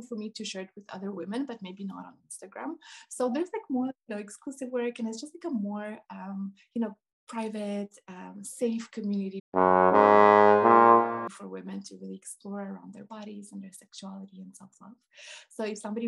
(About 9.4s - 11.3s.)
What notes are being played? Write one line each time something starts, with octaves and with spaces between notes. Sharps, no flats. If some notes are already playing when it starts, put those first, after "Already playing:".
F#2
G#2
A#2